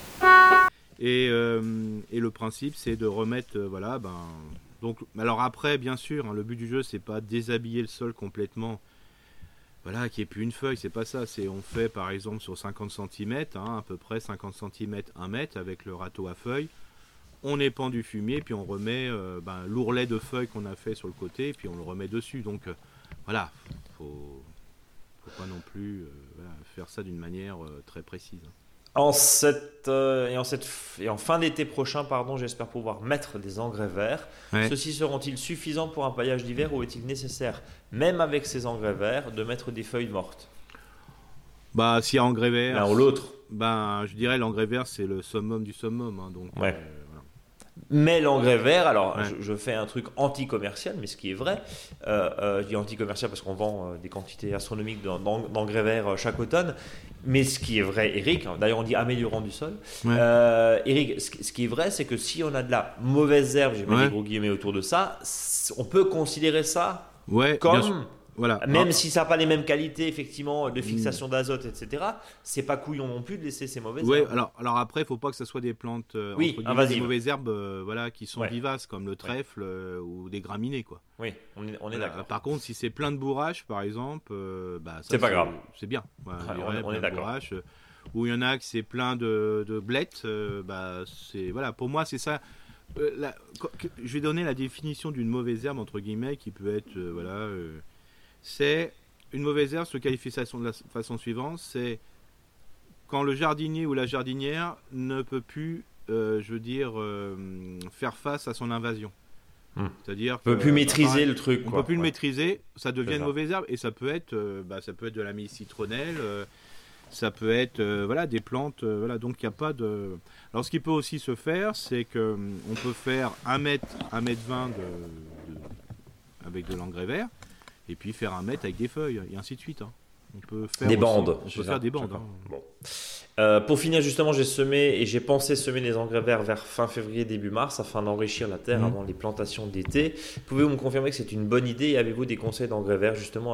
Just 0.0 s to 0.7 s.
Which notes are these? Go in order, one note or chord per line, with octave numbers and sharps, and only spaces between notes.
F#4